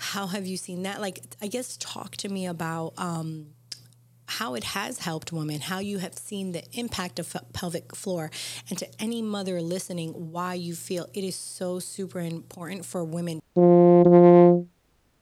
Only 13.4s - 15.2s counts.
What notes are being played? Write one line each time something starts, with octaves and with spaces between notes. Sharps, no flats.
F3
F3